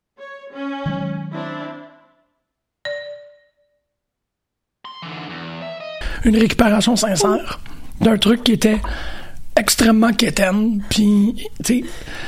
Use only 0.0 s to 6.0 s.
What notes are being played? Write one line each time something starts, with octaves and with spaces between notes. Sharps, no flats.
C#5
C#4
D#3 F#3 G#3
C4 D4 E4
D5
C6
D3 E3
E2
E5
D#5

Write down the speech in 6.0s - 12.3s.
une récupération sincère d'un truc qui était extrêmement quétaine, puis, tu sais,